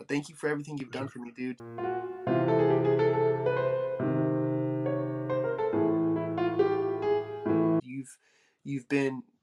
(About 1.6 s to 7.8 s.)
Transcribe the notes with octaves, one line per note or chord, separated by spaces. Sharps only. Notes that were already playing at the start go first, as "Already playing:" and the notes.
Already playing: A#2
F4
F#4
C3 E3 F4
A4
G#4
G4
G#4
A4
A4
B4
C5
C3 D#3
C#5
C5
A#4
A4
A2 E3 G#4
E4
F4
G4
G#4
A2 E3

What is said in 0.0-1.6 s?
But thank you for everything you've done for me, dude.